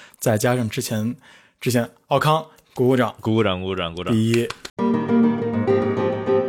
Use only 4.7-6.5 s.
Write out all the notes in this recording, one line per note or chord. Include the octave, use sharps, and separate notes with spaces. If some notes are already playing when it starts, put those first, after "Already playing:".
G3 A#3
D#3
G3 A#3
D#3
G3
A#3
G#2
F3 C4 G4
G#2
F3 C4 G4
G#2
F3 C4 G4